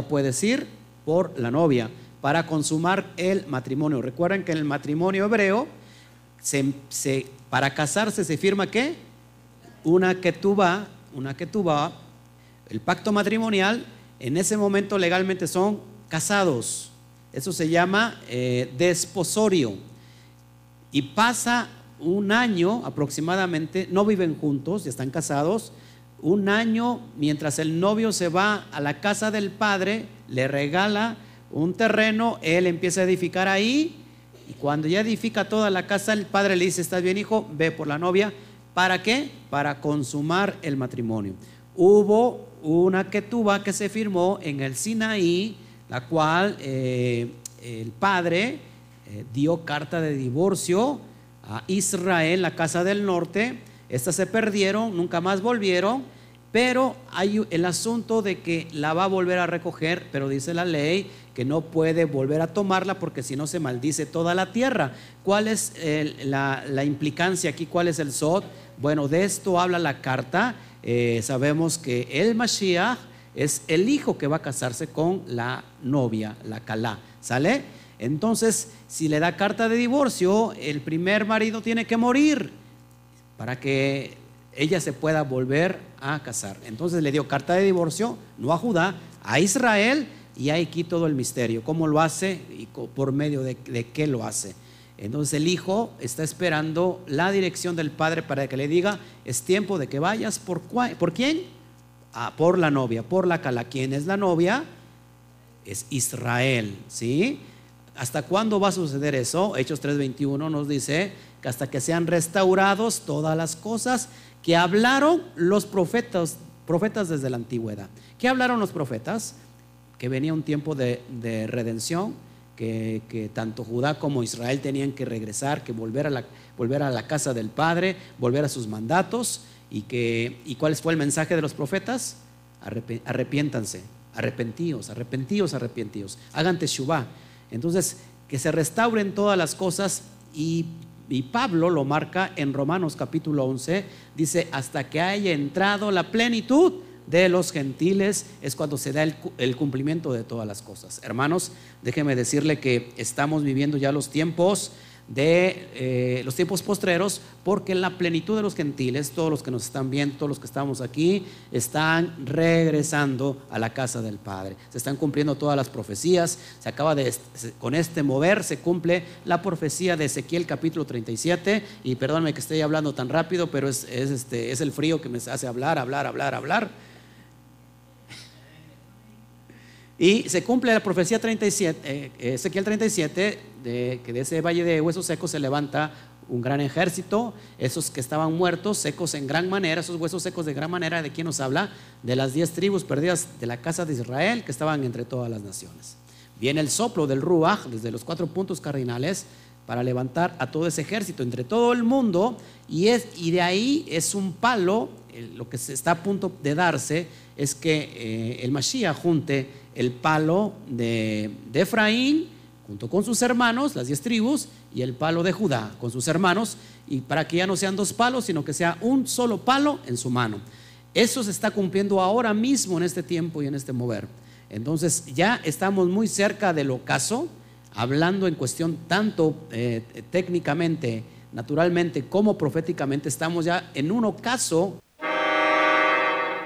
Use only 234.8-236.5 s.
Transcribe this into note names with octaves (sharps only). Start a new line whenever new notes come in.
C3 E3 F#3 D#4 G5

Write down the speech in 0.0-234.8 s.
puedes ir por la novia para consumar el matrimonio. Recuerden que en el matrimonio hebreo, se, para casarse se firma qué? Una ketubá, una ketubá, el pacto matrimonial, en ese momento legalmente son casados. Eso se llama eh, desposorio. Y pasa un año aproximadamente, no viven juntos, ya están casados, un año mientras el novio se va a la casa del padre, le regala un terreno, él empieza a edificar ahí y cuando ya edifica toda la casa, el padre le dice, estás bien hijo, ve por la novia. ¿Para qué? Para consumar el matrimonio. Hubo una ketuba que se firmó en el Sinaí, la cual eh, el padre eh, dio carta de divorcio a Israel, la casa del norte. Estas se perdieron, nunca más volvieron pero hay el asunto de que la va a volver a recoger, pero dice la ley que no puede volver a tomarla porque si no se maldice toda la tierra. ¿Cuál es la, implicancia aquí? ¿Cuál es el sot? Bueno, de esto habla la carta. Eh, sabemos que el Mashiach es el hijo que va a casarse con la novia, la Kalá. ¿Sale? Entonces, si le da carta de divorcio, el primer marido tiene que morir para que ella se pueda volver a casar. Entonces le dio carta de divorcio, no a Judá, a Israel, y hay aquí todo el misterio. ¿Cómo lo hace y por medio de, qué lo hace? Entonces el hijo está esperando la dirección del padre para que le diga, es tiempo de que vayas. ¿Por, ¿por quién? Ah, por la novia, por la cala. ¿Quién es la novia? Es Israel, ¿sí? ¿Hasta cuándo va a suceder eso? Hechos 3:21 nos dice que hasta que sean restaurados todas las cosas que hablaron los profetas, profetas desde la antigüedad. ¿Qué hablaron los profetas? Que venía un tiempo de, redención, que, tanto Judá como Israel tenían que regresar, que volver a la, casa del Padre, volver a sus mandatos. ¿Y, que, ¿Y cuál fue el mensaje de los profetas? Arrepiéntanse, arrepentíos, arrepentíos, arrepentíos. Hagan teshuvah. Entonces, que se restauren todas las cosas y y Pablo lo marca en Romanos capítulo 11, dice, hasta que haya entrado la plenitud de los gentiles es cuando se da el, cumplimiento de todas las cosas. Hermanos, déjeme decirle que estamos viviendo ya los tiempos de eh, los tiempos postreros, porque la plenitud de los gentiles, todos los que nos están viendo, todos los que estamos aquí, están regresando a la casa del Padre. Se están cumpliendo todas las profecías. Se acaba de, con este mover, se cumple la profecía de Ezequiel capítulo 37. Y perdónme que esté hablando tan rápido, pero es, este, es el frío que me hace hablar, hablar, hablar, hablar. Y se cumple la profecía 37, eh, Ezequiel 37, de, que de ese valle de huesos secos se levanta un gran ejército, esos que estaban muertos, secos en gran manera, esos huesos secos de gran manera, ¿de quién nos habla? De las diez tribus perdidas de la casa de Israel que estaban entre todas las naciones. Viene el soplo del Ruach desde los cuatro puntos cardinales para levantar a todo ese ejército entre todo el mundo y, es, y de ahí es un palo, lo que está a punto de darse es que eh, el Mashiach junte el palo de, Efraín junto con sus hermanos, las diez tribus, y el palo de Judá con sus hermanos, y para que ya no sean dos palos, sino que sea un solo palo en su mano. Eso se está cumpliendo ahora mismo en este tiempo y en este mover. Entonces ya estamos muy cerca del ocaso, hablando en cuestión tanto eh, técnicamente, naturalmente, como proféticamente, estamos ya en un ocaso